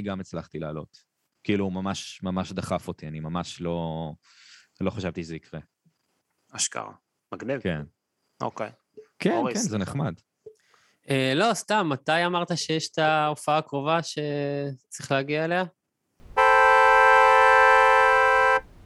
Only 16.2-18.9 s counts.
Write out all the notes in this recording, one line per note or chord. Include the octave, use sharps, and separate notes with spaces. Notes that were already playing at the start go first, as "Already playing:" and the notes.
A4 C5 G5 A5 B5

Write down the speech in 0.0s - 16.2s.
גם הצלחתי לעלות. כאילו, הוא ממש ממש דחף אותי, אני ממש לא, לא חשבתי שזה יקרה. אשכרה. מגניב. כן. אוקיי. כן, אוריס. כן, זה נחמד. אה, לא, סתם, מתי אמרת שיש את ההופעה הקרובה שצריך להגיע אליה?